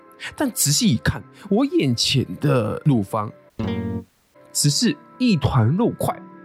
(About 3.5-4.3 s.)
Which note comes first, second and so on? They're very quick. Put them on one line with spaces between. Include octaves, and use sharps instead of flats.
A2 F#2 A#3